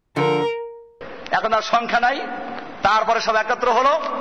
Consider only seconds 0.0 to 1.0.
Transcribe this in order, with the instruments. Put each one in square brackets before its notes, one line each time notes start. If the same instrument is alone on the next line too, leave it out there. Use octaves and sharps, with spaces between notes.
[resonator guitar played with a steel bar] D3 F3 [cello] A#4